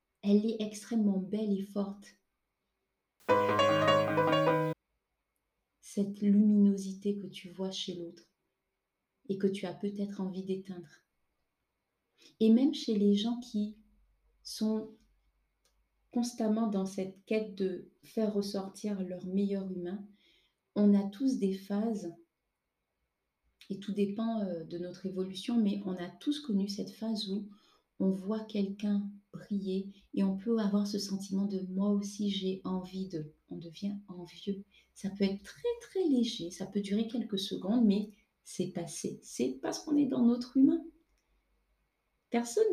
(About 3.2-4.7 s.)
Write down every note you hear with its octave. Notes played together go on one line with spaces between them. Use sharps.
G#2 B4
G#2
C#5
D#3
D#5
G#2 C#5
D#3
B4
D#3
C#5
D#3 B4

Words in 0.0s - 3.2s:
elle est extrêmement belle et forte.